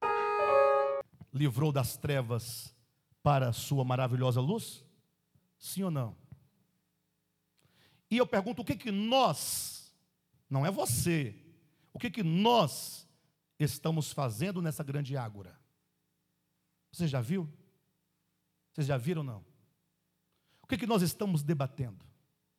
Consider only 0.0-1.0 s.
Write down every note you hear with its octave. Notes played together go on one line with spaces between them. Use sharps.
G#4 A#4
D5
C#5